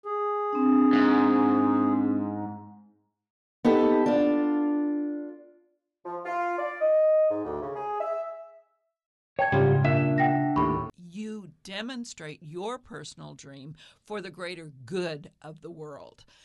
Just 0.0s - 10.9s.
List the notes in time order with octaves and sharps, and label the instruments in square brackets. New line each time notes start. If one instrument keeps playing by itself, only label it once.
[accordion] G#4
[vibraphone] C4 D4
[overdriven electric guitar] G#2
[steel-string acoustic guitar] B3 D#4 G4 A4
D4 F4
[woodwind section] F3
F4
D5
D#5
G#2
D2
C#3
G#4
E5
[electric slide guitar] C#5 [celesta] G5 A5 G#6
[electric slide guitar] G#2 [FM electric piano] C#3 [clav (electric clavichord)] G3 F4
[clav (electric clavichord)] A#2 [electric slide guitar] D4 E5
[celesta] F#5 G5 A#6
[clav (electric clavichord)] D#2 A2 [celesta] B5 C#6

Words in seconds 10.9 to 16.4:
You demonstrate your personal dream for the greater good of the world.